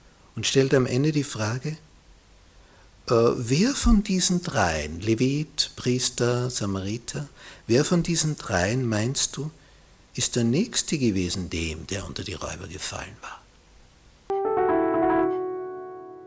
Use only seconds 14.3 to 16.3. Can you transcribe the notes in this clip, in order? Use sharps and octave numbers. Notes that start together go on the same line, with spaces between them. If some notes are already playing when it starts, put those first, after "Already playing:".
Already playing: G4
A4
F#4
E4
E4
F#4
E4
F#4